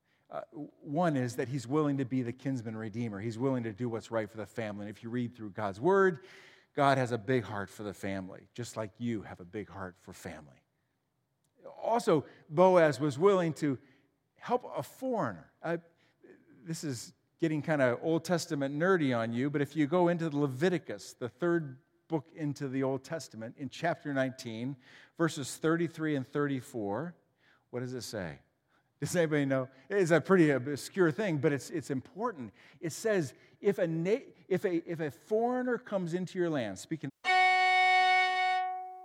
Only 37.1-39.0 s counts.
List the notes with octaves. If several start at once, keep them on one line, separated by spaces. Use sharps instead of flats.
F#4 F#5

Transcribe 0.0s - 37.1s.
Uh, one is that he's willing to be the kinsman redeemer. He's willing to do what's right for the family. And if you read through God's word, God has a big heart for the family, just like you have a big heart for family. Also, Boaz was willing to help a foreigner. This is getting kind of Old Testament nerdy on you, but if you go into Leviticus, the third book into the Old Testament, in chapter 19, verses 33 and 34, what does it say? Does anybody know? It's a pretty obscure thing, but it's, it's important. It says, if a, na- if, a, if a foreigner comes into your land, speaking